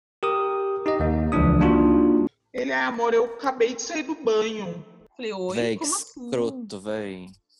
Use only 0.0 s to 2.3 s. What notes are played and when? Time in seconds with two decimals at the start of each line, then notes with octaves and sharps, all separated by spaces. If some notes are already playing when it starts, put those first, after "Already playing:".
0.23 G4 A#4 D#6
0.86 D#4 G4 D#5
1.00 D#2 A#3
1.32 C#2 E3 F3 D4 D#6
1.60 G3 A#3 D4 D#4 F4 F#4